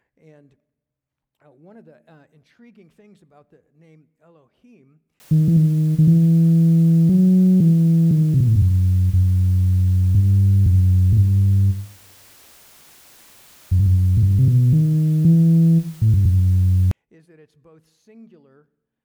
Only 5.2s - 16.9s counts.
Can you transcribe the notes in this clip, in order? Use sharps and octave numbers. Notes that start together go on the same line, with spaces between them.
D#3
E3
D#3
D#3
E3
F#3
E3
D#3
C3
B2
A2
G2
F#2
F#2
G2
F#2
A2
G2
F#2
G2
F#2
A2
G2
C3
B2
D#3
E3
A2
G2
F#2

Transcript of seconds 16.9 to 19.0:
is that it's both singular